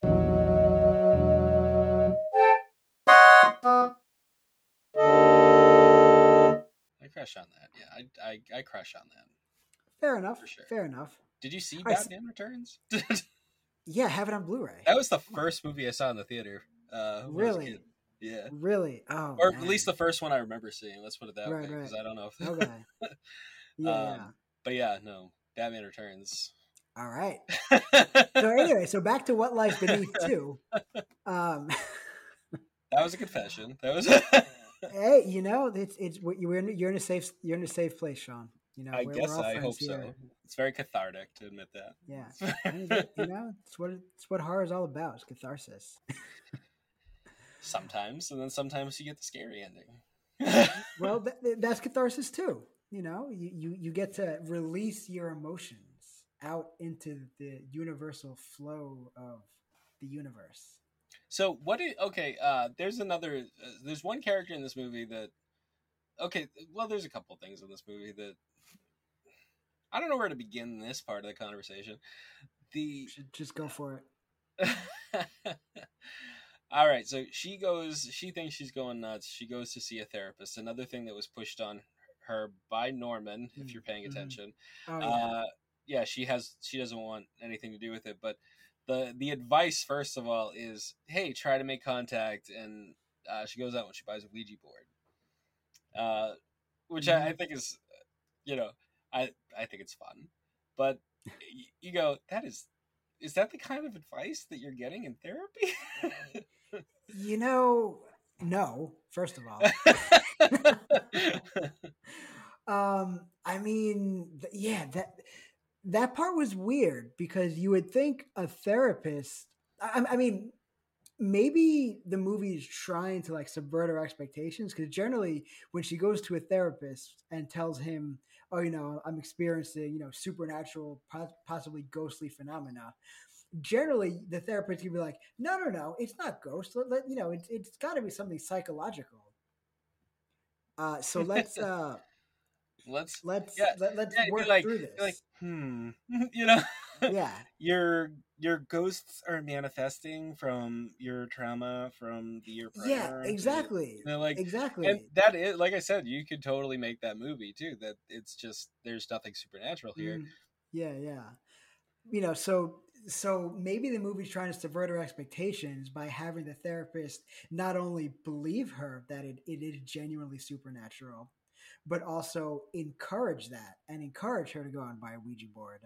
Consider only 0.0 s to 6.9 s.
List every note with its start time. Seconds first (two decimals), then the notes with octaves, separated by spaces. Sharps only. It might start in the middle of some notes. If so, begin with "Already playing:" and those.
0.03 A#1 E2 D#3 F#3 D#5
1.13 E1
2.33 A4 C5 G5 A5
3.08 C#5 D#5 F#5 C6
3.64 B3
4.97 D#2 D3 A4 D#5